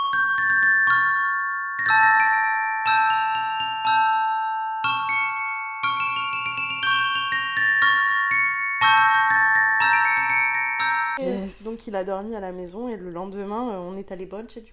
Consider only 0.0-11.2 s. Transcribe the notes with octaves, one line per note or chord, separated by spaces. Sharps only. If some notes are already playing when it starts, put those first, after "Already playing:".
Already playing: C#6
G6
A6
G6
A6
C#6 F6
A#6
A5 E6 G6 A6
A#6
D7
A5 E6 G6 E7
F7
F7
F7
A5 E6 G6
C#6 F6 E7
C#7
C#6 F6 D7
E7
F7
E7
D7
E7
F7
C#6 G6 G7
G7
F7
A#6
A6
C#6 F6 A#6
C#7
A5 C#6 E6 G6 A#6
G6
G6
A6
A#6
A#5 E6 G6 E7
D7
C#7
D7
C#7
A#6
A#5 E6 G6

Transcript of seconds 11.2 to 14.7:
Yes. Donc il a dormi à la maison et le lendemain, on est allé bruncher du